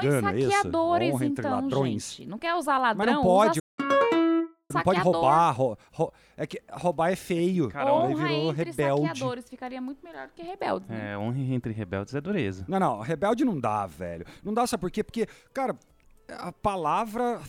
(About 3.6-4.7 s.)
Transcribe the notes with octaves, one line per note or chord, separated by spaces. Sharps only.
C#4
C#5
A#4
E4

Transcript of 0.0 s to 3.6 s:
brigando, é isso? saqueadores, Honra entre então, ladrões. gente. Não quer usar ladrão? Mas não pode,